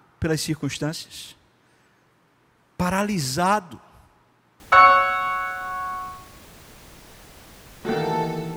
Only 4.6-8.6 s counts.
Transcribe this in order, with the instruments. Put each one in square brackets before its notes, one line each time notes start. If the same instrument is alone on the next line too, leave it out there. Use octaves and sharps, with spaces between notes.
[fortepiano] C#5 F#5 E6
[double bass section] D#3 E3 [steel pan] A3 A#3 [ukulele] F#4 G4 [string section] A4